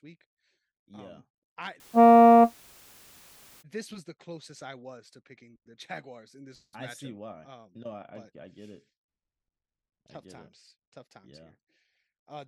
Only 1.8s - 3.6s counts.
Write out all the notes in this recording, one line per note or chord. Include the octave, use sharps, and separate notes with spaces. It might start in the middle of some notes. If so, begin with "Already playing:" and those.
A#3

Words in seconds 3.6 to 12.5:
this was the closest I was to picking the Jaguars in this. I see why. Um, no, I, I, I get it. I tough get times. It. Tough times yeah. here. Uh,